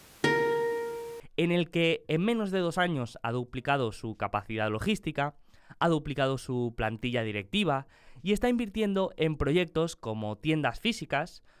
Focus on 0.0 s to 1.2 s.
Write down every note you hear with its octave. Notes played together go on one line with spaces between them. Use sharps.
A#4